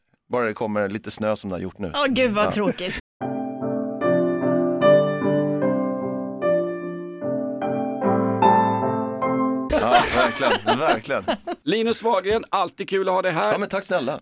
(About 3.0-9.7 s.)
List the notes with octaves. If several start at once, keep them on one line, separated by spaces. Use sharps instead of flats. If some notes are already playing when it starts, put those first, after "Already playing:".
C3 A3 D4 G5
C3 A3 D4
C3 F3 D4 D5
C3 F3 D4
D3 G3 D4 D5
D3 G3 D4
C3 G3 D4 C5
C3 G3 D4
F3 D4 D5
F3 D4
C3 A3 D4
C3 A3 D4 G5
A2 G3 C4
A2 G3 C4 A5
C3 A3 C4
C3 A3 C4 C6